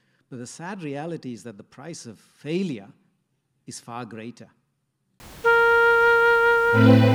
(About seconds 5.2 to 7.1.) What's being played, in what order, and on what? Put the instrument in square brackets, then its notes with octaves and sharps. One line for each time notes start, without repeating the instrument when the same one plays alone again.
[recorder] A#4
[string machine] A2 C4 B4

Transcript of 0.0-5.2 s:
But the sad reality is that the price of failure is far greater.